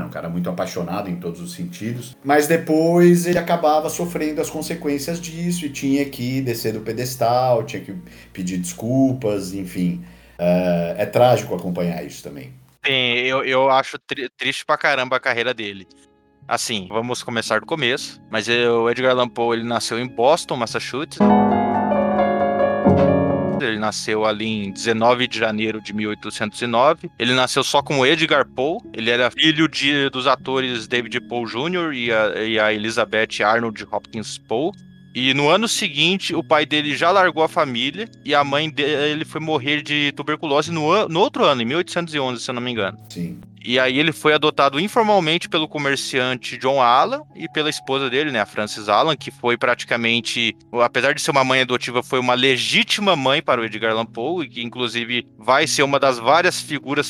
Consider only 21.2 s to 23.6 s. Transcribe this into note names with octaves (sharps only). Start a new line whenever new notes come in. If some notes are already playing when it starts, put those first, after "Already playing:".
Already playing: G#1 G#2 G#3 B3 G#5 B5
F#5 A5
F5 G#5
F#5 A5
D5
C#5
F#5
C#5 F5
C#5 F5
C#5
D5
G#1 F#2 D3 G#3 C#4 C#5 F5
C#5
D5
C#5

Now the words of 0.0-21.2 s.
Um cara muito apaixonado em todos os sentidos. Mas depois ele acabava sofrendo as consequências disso e tinha que descer do pedestal, tinha que pedir desculpas, enfim. É, é trágico acompanhar isso também. Sim, eu, eu acho tri triste pra caramba a carreira dele. Assim, vamos começar do começo. Mas o Edgar Allan Poe ele nasceu em Boston, Massachusetts.